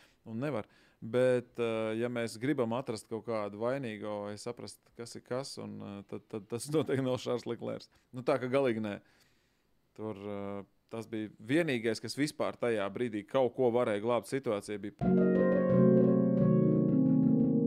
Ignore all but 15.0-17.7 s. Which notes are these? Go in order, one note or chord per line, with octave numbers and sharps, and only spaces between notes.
C#3 F#3 A#3 F5
D#5
C5
C#5
C3 F#3 A3 C5
C5
C#5
C3 D#3 F#3 A3 C#5
D#4
C#4
C4
D#3 A3 C4
A#3
A#3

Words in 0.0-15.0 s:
Un nevar. Bet, eh, ja mēs gribam atrast kaut kādu vainīgo vai saprast, kas ir kas, un, eh, tad, tad tas noteikti nav Šārs Liklērs. Nu, tā kā galīgi nē. Tur, eh, tas bija vienīgais, kas vispār tajā brīdī kaut ko varēja glābt situācijā, bija